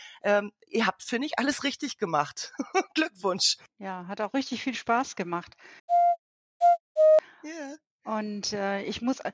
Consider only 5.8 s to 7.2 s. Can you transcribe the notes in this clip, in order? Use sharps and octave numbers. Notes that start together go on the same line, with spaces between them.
F5
F5
D#5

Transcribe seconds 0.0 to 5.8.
Ähm, ihr habt, finde ich, alles richtig gemacht. Glückwunsch. Ja, hat auch richtig viel Spaß gemacht.